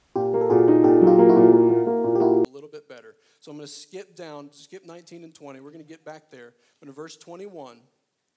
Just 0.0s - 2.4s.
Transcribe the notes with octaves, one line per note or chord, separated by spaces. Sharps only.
A#2 F4 G4
A#3
A4
A#2 F#4 G#4
D#4
A#2 G4 A4
F#3
F4 G4
A#3
E4 F#4
A#2
A#3
A#3
A#3
A#2
G4
A#3 E4 F#4